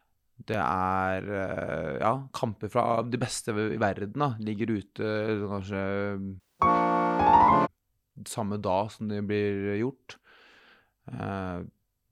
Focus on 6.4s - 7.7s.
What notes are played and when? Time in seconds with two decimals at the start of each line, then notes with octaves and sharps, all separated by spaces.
6.62 F3 A#3 D4 C#6
7.19 G#5
7.26 A5
7.33 A#5
7.40 B5
7.47 C#3 F3 A3 D4 C6